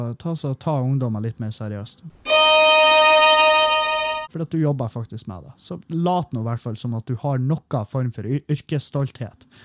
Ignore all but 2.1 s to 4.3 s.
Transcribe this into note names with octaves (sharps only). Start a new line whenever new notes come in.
D#5 A#5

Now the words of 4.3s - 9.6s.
For at du jobber faktisk med det. Så lat nå i hvert fall som at du har noen form for yr- yrkesstolthet.